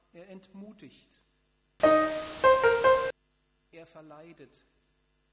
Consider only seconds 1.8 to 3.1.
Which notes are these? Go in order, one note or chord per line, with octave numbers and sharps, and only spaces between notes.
D#4 D#5
C5
A#4
C5